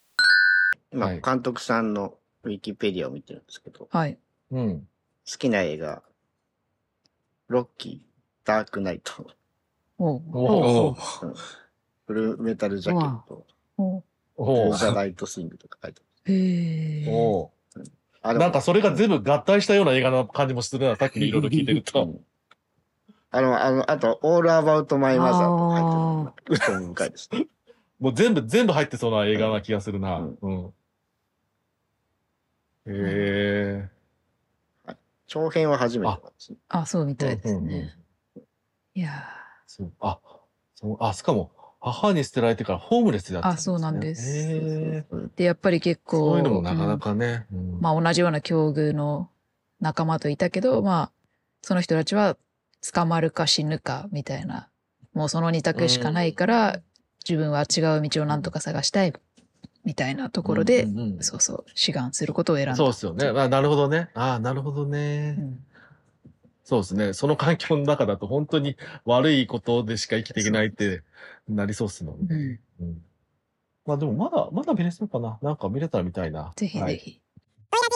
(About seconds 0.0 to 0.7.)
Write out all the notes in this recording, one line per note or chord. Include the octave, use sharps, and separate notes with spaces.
F#6
G6
A6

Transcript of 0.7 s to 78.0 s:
今、はい監督さんのウィキペディアを見てるんですけど、好はい。うん。きな映画、ロッキー、ダークナイト、おうおおフルメタルジャケット、おうおおザ・ライトスイングとか書いてへえ。おある。なんかそれが全部合体したような映画な感じもするな、さっきいろいろ聞いてるうと。んあの、あの、あと、オールアバウトマイマザーとか書いてる。興味深いですね。もう全部、全部入ってそうな映画な気がするな。うんうん。へえ。長編は初めて。あ、そうみたいですうんうんね。いやそう。あ、そう、あ、しかも、母に捨てられてからホームレスでやってたあそうなんですへえ。うんーで、やっぱり結構。そういうのもなかなうんかね。うんまあ同じような境遇の仲間といたけど、まあ、その人たちは捕まるか死ぬかみたいな、もうその二択しかないから、自分は違う道をなんとか探したい、みたいなところで、うんうんうんそうそう、志願することを選んだ。そうですよね。あなるほどね。あなるほどね。うんそうですね。その環境の中だと本当に悪いことでしか生きていけないってなりそうっすもんね。うんうんまあでもまだ、まだ見れそうかな。なんか見れたら見たいな。ぜひはいぜひ。